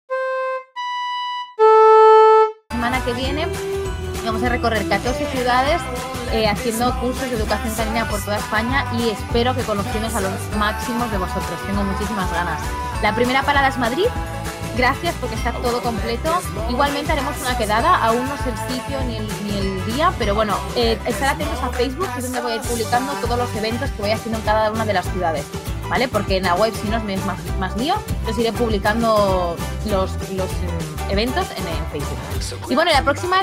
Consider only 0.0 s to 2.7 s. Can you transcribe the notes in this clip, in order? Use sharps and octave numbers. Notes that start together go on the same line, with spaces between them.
C5
B5
A4